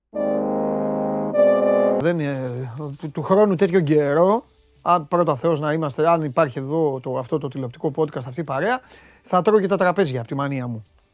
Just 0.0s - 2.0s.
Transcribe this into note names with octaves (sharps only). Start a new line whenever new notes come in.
D#2 D#3 G#3 C4 D5
B2 G#3 C4 D5
D5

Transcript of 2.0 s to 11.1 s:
Δεν είναι, του, του χρόνου τέτοιο καιρό, αν πρώτα Θεός να είμαστε, αν υπάρχει εδώ το, αυτό το τηλεοπτικό podcast, αυτή η παρέα, θα τρώω και τα τραπέζια από τη μανία μου.